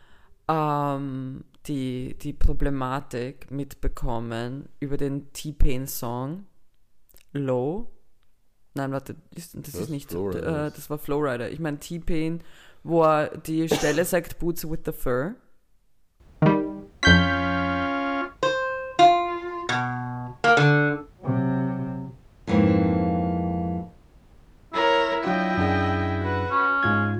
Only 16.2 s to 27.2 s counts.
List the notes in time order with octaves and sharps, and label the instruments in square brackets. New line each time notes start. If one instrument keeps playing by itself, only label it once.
[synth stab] D#3 G3
[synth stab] F2 G6 B6 [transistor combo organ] C#4 F4
[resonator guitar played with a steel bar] C5
F4
B2
A#3
D3
[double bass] C3 F#3
[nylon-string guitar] F2 G#2 E3 A#3 C4
[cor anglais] E4 [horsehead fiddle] A#4 C#5
[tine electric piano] F#3 D4 F4 [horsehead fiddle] D#5 G5
[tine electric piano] F#2 D4 G#4
[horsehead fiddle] F#4 B4
[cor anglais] C#4
[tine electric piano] G#2 F4 G#6 [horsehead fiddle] G#3